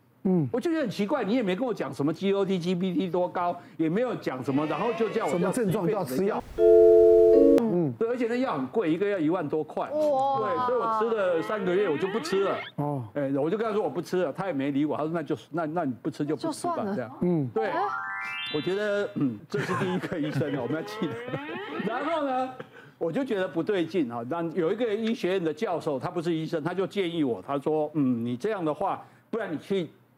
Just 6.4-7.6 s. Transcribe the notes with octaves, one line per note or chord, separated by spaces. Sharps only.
F4 A4 E5
C#4 E4 A#4 C#5